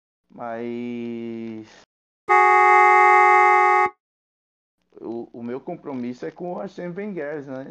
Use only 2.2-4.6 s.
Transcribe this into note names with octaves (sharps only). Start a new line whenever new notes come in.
F#4 G#4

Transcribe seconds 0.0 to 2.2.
Mas.